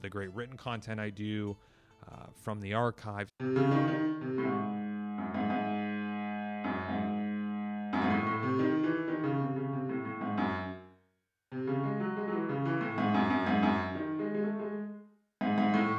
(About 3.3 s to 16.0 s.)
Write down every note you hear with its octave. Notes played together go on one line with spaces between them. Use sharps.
C3
C#3
D#3
D#3
C3
A2
G#2
F#2
G#2
G#2
F#2
G#2
F#2
G#2
A2
A2
C3
D#3
E3
D#3
C#3
C3
C#3
C3
A2
A2
G#2
F#2
C3
C#3
G#3
F#3
G#3
F#3
E3
C#3
E3
A2
G#2
F#2
F#2
G#2
F#2
D#3
G#3
G#3
A3
G#3
G#2
G#2
A2